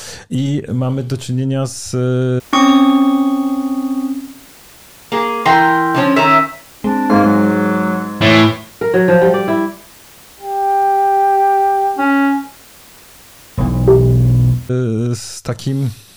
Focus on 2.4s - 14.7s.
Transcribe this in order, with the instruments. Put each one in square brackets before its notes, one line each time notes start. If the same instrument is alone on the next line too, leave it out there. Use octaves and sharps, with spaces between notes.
[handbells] C4 C#4 C#6 D#6
[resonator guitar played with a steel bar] A#3 G#4
[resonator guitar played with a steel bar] E3 A#4 [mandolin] G5 A#5 C6
[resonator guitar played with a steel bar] D3 F3 C#4
[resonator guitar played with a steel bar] D#3 C#4 A#4 [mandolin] E5
[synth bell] G#3 C4 [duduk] D4
[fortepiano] G#2 [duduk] A#3 [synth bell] C6
[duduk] F#3 [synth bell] G#3
[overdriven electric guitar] A2 [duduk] E3 [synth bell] C#5
[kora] A#4
F#3
F3
G3
D5
E4
[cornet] G4
[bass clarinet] C#4
[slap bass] E1 B1
[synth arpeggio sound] G4